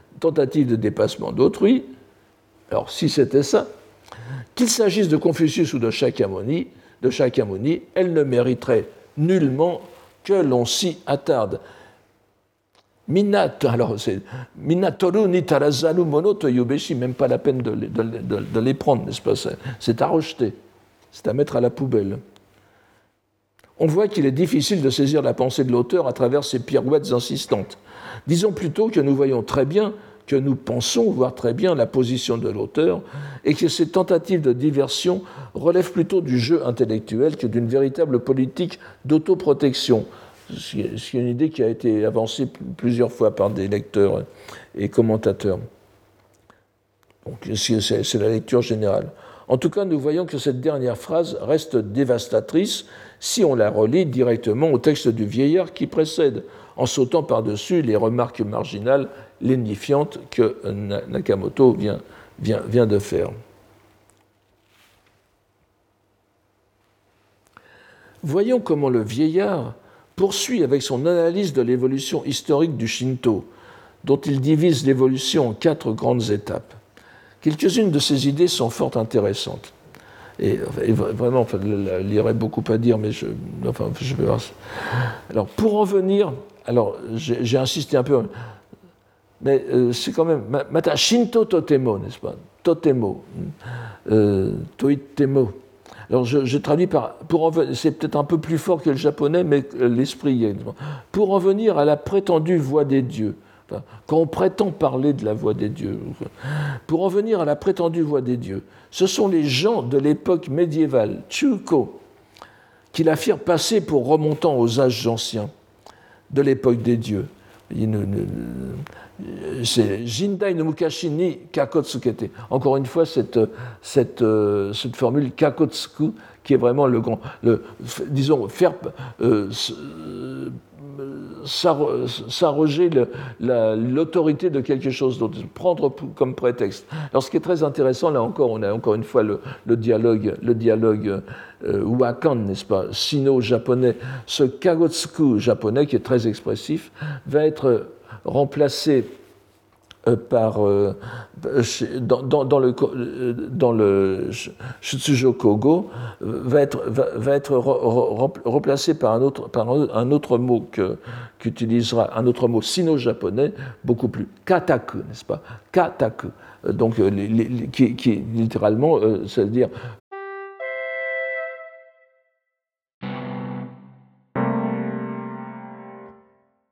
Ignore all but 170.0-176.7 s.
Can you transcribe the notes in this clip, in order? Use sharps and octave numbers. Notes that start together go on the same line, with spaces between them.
G4
C5 E5
C3 G3 B3 C4
C3 G3 A3 A#3